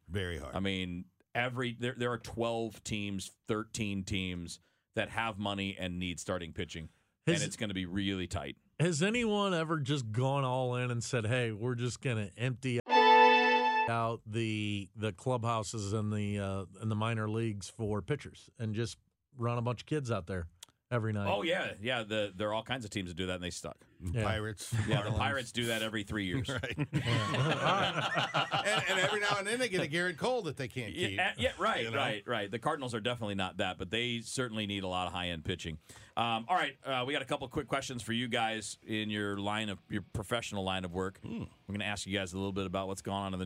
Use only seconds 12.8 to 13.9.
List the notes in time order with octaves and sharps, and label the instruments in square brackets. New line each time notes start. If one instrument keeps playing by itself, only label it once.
[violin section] B3 A4 A5